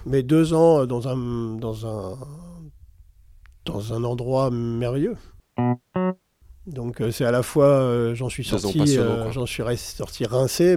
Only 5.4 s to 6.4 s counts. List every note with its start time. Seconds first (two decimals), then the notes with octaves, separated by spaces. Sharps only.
5.58 B2
5.96 F#3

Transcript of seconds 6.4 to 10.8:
Donc euh, c'est à la fois, euh, j'en suis sorti, euh, j'en suis sorti rincé,